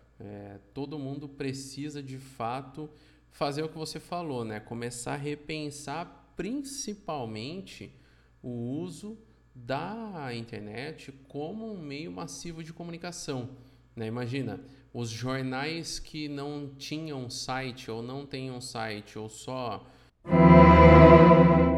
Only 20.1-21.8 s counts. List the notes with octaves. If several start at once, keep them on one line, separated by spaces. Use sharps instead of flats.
D#2 F3 C4 E4 B4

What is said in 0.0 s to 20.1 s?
é, todo mundo precisa de fato fazer o que você falou, né? Começar a repensar principalmente o uso da internet como um meio massivo de comunicação. Né? Imagina, os jornais que não tinham site ou não um site ou só